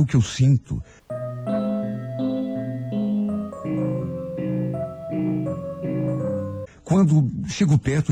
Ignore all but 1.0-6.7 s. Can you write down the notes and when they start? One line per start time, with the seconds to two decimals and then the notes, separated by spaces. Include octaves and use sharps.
1.10 B2 D#5
1.47 G#3 C4 E5
1.83 B2
2.19 G#3 C4
2.56 B2
2.92 G#3 C4
3.28 F2 D#5
3.52 C#5
3.64 C3 D#3 F#3
3.77 C5
4.01 F2
4.37 C3 D#3 F#3
4.74 F2 E5
5.10 C3 D#3 F#3
5.46 F2 C#5
5.83 C3 D#3 F#3
6.08 C#5
6.20 G2 C5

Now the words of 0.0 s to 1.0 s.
o que eu sinto